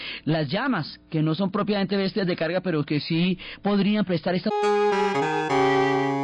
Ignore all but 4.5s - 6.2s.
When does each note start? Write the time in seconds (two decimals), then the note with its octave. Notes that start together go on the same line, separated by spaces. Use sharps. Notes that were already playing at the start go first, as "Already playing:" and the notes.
Already playing: G#4
4.63 G#3
4.92 G3
5.14 C#3
5.21 D#3
5.50 C#3 G4